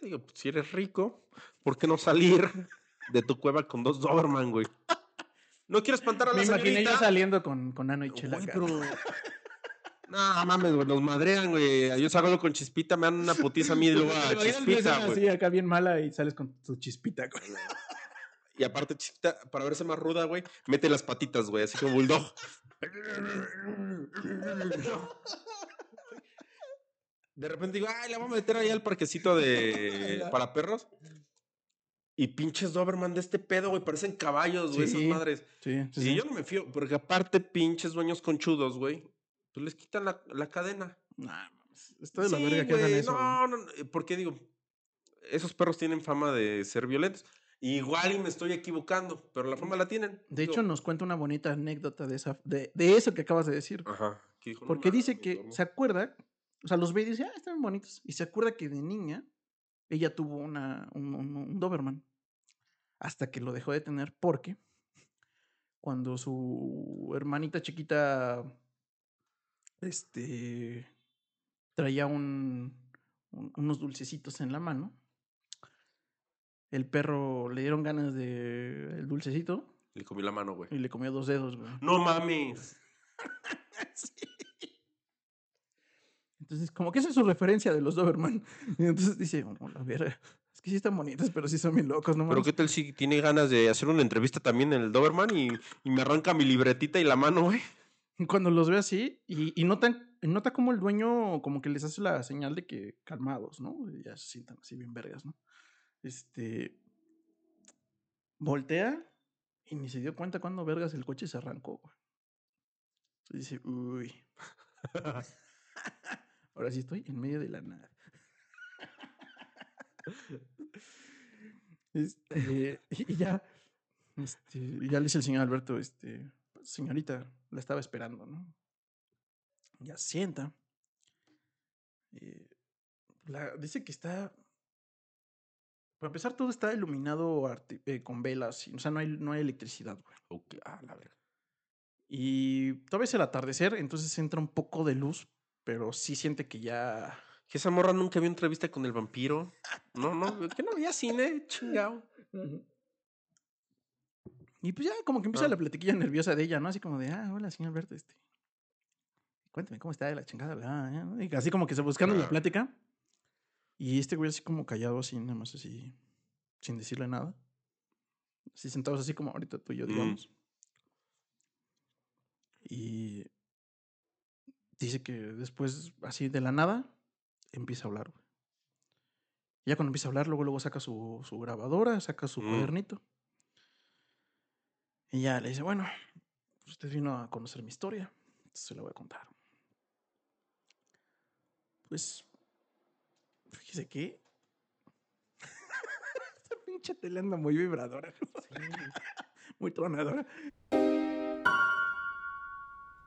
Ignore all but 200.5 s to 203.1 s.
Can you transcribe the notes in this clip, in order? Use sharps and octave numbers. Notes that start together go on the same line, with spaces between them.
C4 D#4 G4
C#6 F6 F#6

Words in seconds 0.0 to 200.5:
Digo, pues, si eres rico, ¿por qué no salir de tu cueva con dos Doberman, güey? No quiero espantar a la Me imaginé señorita. yo saliendo con, con Ano y Chela. Pero... No, mames, güey, nos madrean, güey. Yo salgo con chispita, me dan una putiza a mí y luego a chispita, güey. así acá bien mala y sales con tu chispita. güey. Y aparte, chispita, para verse más ruda, güey, mete las patitas, güey, así como bulldog. De repente digo, ay, la voy a meter ahí al parquecito de para perros. Y pinches Doberman de este pedo, güey, parecen caballos, güey, esas madres. Sí, sí, Y sí. yo no me fío, porque aparte, pinches dueños conchudos, güey, pues les quitan la, la cadena. Nah, está de la verga que hagan eso. No, no, no, porque digo, esos perros tienen fama de ser violentos. Igual y me estoy equivocando, pero la fama la tienen. De Digo, hecho, nos cuenta una bonita anécdota de, esa, de, de eso que acabas de decir. Ajá. Porque dice que se acuerda, o sea, los ve y dice, ah, están bonitos. Y se acuerda que de niña ella tuvo una, un, un- un Doberman. Hasta que lo dejó de tener porque cuando su hermanita chiquita este, traía un, un- unos dulcecitos en la mano, el perro le dieron ganas de el dulcecito Le comí la mano, güey. y le comió dos dedos, güey. No mames. Sí. Entonces, como que esa es su referencia de los Doberman. Y entonces dice, "Oh, la verga, es que sí están bonitas, pero sí son bien locos, ¿no? Pero mames?". qué tal si tiene ganas de hacer una entrevista también en el Doberman y, y me arranca mi libretita y la mano, güey. Cuando los ve así, y, y notan, nota como el dueño como que les hace la señal de que calmados, ¿no? Y ya se sientan así bien vergas, ¿no? Este. Voltea y ni se dio cuenta cuando vergas el coche se arrancó, güey. Entonces dice, uy. Ahora sí estoy en medio de la nada. Este, y ya, este, ya le dice el señor Alberto, este, "Pues, señorita, la estaba esperando, ¿no? Ya se sienta. Eh, la- dice que está. Para empezar, todo está iluminado arti- eh, con velas. y- O sea, no hay, no hay electricidad, güey. Ok, ah, la verga. Y todavía es el atardecer, entonces entra un poco de luz, pero sí siente que ya. Que esa morra nunca vio entrevista con el vampiro. No, no, que no había cine, chingado. Y pues ya como que empieza Ah. la platiquilla nerviosa de ella, ¿no? Así como de, ah, hola, señor Alberto, este. Cuéntame cómo está de la chingada, ¿verdad? Y así como que se buscando la plática. Y este güey así como callado, así, nada más así, sin decirle nada. Así sentados así como ahorita tú y yo, Mm. digamos. Y dice que después, así de la nada, empieza a hablar, güey. Ya cuando empieza a hablar, luego, luego saca su, su grabadora, saca su Mm. cuadernito. Y ya le dice, bueno, usted vino a conocer mi historia, se la voy a contar. Pues, fíjese que... Esta pinche tele anda muy vibradora. muy tronadora.